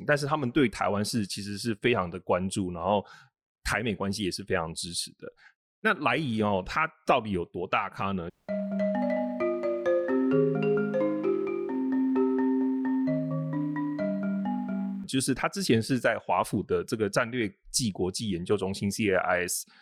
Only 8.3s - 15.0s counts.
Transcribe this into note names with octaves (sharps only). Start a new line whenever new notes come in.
G3 D#5
G3
D#5
B3
D5
D#5
B3
F4 D#5
F4 D5
F4 C5
C4 G4
D#3 G#4
G#3
G#4
G#3
C5
D#4
F4 G4
F4
C4
C4
C4 G4
C4
C4
C4
D#3 D#5
D#3
D4
D4
G3 D#5
G3
B3
G3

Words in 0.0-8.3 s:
但是他们对台湾是其实是非常的关注，然后台美关系也是非常支持的。那莱仪哦，他到底有多大咖呢？